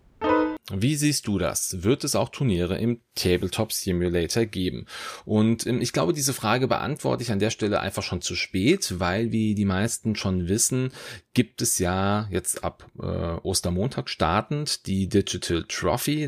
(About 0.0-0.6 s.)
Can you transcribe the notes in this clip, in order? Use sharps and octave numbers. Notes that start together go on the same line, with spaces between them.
D#4 A4 B4 C5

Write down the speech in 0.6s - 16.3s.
Wie siehst du das? Wird es auch Turniere im Tabletop Simulator geben? Und ähm, ich glaube, diese Frage beantworte ich an der Stelle einfach schon zu spät, weil wie die meisten schon wissen, gibt es ja jetzt ab äh, Ostermontag startend die Digital Trophy.